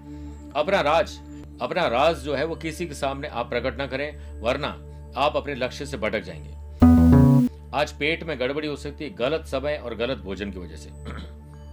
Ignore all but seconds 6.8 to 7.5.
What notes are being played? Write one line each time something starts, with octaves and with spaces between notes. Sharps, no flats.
E2 B3
E2
C#3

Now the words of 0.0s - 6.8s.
अपना राज अपना राज जो है वो किसी के सामने आप प्रकट न करें, वरना आप अपने लक्ष्य से भटक जाएँगे।